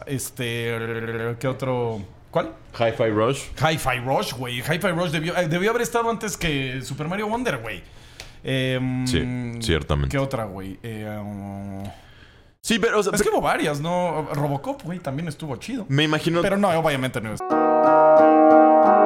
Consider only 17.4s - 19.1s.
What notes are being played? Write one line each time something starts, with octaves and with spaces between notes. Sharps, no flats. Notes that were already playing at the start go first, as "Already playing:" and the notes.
Already playing: F#4
D#3 A#3 D#4
D#3 A#3 D#4
D#3 A#3 D#4
D#3 A#3 D#4
G#3 D#4 F#4